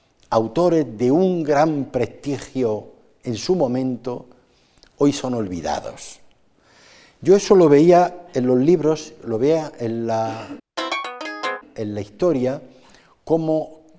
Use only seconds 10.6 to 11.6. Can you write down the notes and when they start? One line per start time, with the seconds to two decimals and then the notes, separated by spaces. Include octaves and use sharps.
10.77 B2 C4 E4
10.92 G5 C#6
11.04 B3
11.21 D#4 G#4
11.43 G#3 B3 C4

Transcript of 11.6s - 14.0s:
en la historia, como